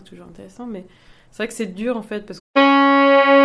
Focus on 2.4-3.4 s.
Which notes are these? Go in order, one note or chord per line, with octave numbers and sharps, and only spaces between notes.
C#4